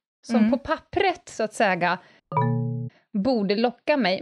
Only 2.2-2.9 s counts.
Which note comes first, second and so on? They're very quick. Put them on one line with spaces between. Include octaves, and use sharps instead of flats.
D#3 B2 A#3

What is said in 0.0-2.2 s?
som Mm. på pappret, så att säga,